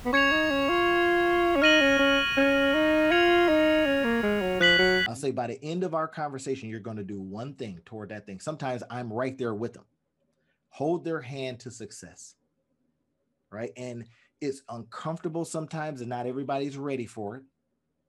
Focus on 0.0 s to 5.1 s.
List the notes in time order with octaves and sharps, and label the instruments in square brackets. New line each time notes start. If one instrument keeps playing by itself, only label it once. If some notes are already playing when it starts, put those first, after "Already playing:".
[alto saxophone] B3
[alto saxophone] C#4 [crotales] C#6 G#6 C#7 F7
[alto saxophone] D#4
C#4
F4
C#4
[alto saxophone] D#4 [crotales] F6 A#6 D#7 F#7
[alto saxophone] C#4
C#4
C#4
D#4
[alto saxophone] F4 [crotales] G#6 C#7 F7
[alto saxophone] D#4
C#4
A#3
G#3
F#3
[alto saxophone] F3 [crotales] F#6 B6 F#7
[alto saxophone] F#3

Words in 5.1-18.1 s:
I'll say by the end of our conversation, you're going to do one thing toward that thing. Sometimes I'm right there with them. Hold their hand to success. Right. And it's uncomfortable sometimes, and not everybody's ready for it.